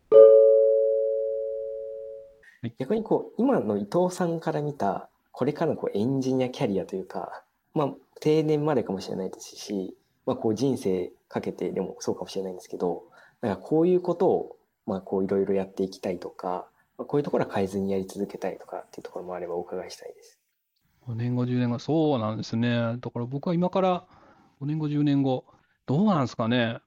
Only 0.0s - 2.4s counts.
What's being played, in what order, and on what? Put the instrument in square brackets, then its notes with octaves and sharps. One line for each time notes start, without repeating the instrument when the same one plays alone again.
[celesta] A4 C#5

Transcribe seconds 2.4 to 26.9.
はい、逆にこう、今の伊藤さんから見た、これからのこうエンジニアキャリアというか、まあ、定年までかもしれないですし、まあ、こう人生かけてでもそうかもしれないんですけど、なんかこういうことを、まあ、こういろいろやっていきたいとか、まあ、こういうところは変えずにやり続けたいとかっていうところもあればお伺いしたいです。5年後、10年後、そうなんですね。だから僕は今から 5年後、10年後、どうなんですかね。